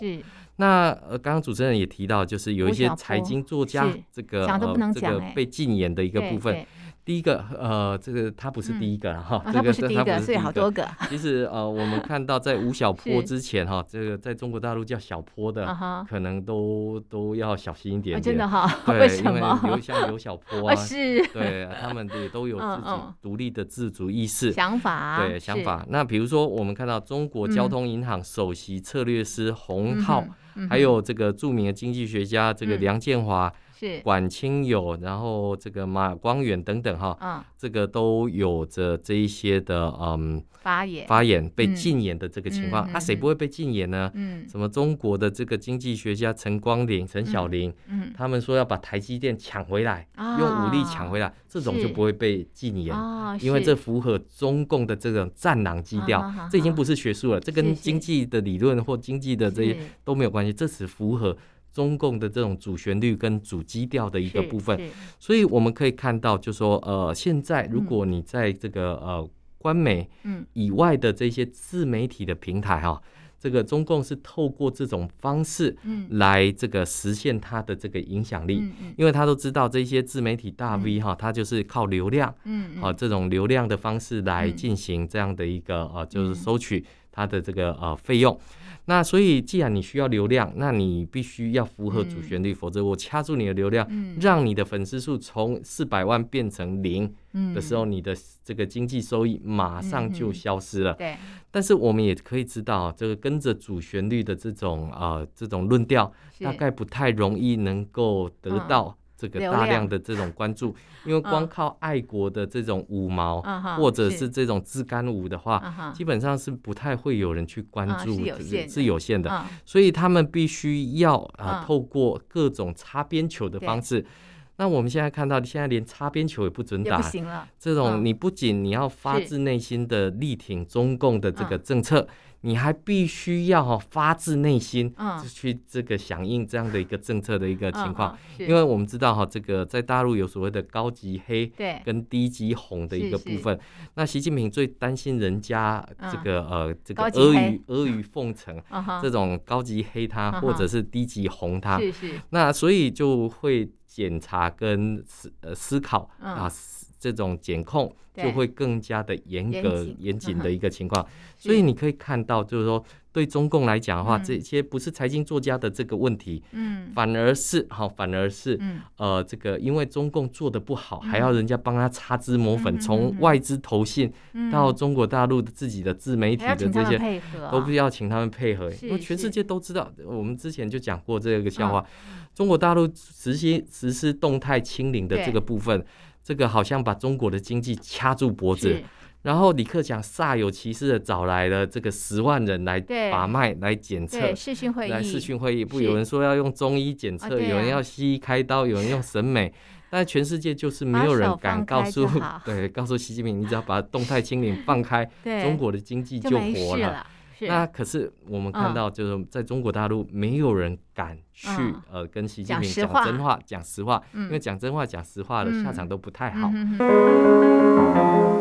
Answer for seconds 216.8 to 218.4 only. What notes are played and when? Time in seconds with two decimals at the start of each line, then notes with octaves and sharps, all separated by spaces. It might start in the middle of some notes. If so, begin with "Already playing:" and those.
Already playing: B3
216.89 G#3
217.07 C#4
217.24 G#3
217.42 C#4
217.59 G#3
217.77 F2
217.95 F3
218.13 G#3